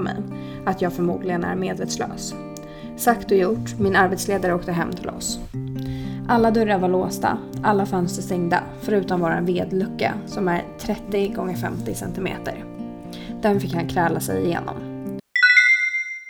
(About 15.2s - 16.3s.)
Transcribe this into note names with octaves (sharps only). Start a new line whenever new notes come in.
B6
F#6
B6
C7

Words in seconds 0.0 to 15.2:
mig. Att jag förmodligen är medvetslös. Sagt och gjort, min arbetsledare åkte hem till oss. Alla dörrar var låsta, alla fönster stängda, förutom vår vedlucka som är 30 x 50 cm. Den fick han kräla sig igenom.